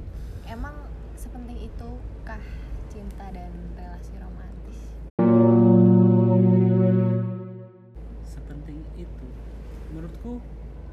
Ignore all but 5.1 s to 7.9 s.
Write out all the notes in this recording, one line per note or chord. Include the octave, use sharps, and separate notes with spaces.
A#2 F#3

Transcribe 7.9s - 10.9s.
Sepenting itu. Menurutku